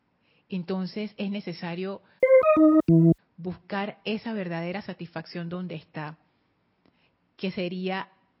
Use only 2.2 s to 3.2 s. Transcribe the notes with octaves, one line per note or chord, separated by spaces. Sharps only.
C5
D#5
D#4
E3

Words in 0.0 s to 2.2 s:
Entonces es necesario